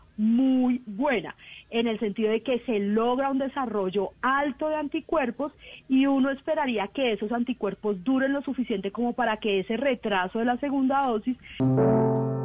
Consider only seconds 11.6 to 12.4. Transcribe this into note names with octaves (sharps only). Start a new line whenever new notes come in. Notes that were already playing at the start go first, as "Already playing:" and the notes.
Already playing: C3
F#3 A3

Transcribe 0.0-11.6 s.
muy buena, en el sentido de que se logra un desarrollo alto de anticuerpos y uno esperaría que esos anticuerpos duren lo suficiente como para que ese retraso de la segunda dosis